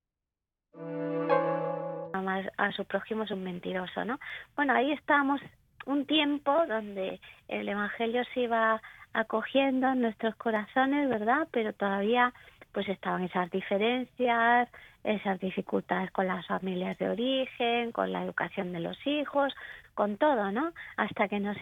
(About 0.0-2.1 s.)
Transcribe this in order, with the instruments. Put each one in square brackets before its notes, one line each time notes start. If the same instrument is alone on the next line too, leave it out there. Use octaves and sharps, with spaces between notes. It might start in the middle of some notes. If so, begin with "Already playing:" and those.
[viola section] E3 D4
[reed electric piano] C5 C#5 G#5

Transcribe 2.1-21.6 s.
ama a su prójimo es un mentiroso, ¿no? Bueno, ahí estamos un tiempo donde el evangelio se iba acogiendo en nuestros corazones, ¿verdad? Pero todavía pues estaban esas diferencias, esas dificultades con las familias de origen, con la educación de los hijos, con todo, ¿no? Hasta que nos